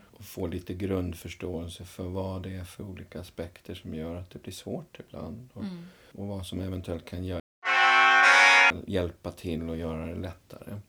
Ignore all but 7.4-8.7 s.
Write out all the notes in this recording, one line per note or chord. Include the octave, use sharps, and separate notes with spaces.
A3 C4 F#4
B3 C#4 A#4 F5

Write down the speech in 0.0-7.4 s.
Och få lite grundförståelse för vad det är för olika aspekter som gör att det blir svårt ibland. Och, mm. och vad som eventuellt kan